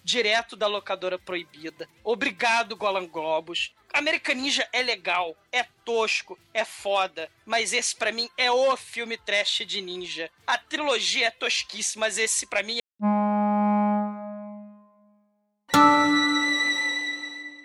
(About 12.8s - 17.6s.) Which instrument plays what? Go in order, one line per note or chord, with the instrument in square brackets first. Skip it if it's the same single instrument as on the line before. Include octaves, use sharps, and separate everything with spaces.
[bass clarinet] G#3
[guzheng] D4 [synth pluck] E6 [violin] B6